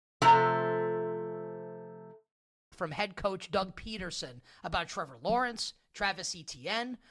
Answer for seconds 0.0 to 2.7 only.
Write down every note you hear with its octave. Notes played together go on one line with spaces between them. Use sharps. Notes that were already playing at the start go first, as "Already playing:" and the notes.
C3 F3 A3 E5 A#5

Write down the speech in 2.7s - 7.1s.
from head coach Doug Pederson about Trevor Lawrence, Travis Etienne,